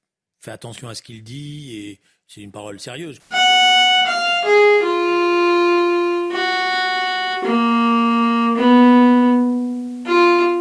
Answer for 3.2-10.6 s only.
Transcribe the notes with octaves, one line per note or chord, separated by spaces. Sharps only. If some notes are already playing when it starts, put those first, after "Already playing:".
F#5
F5
G#4
F4
F#4
A#3
B3
F4